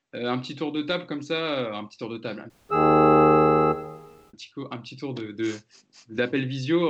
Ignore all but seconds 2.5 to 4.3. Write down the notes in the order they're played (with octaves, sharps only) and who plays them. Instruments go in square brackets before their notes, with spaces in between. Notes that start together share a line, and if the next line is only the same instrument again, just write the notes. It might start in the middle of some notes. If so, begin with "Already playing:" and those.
[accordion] D#2 D#3 G#4 E6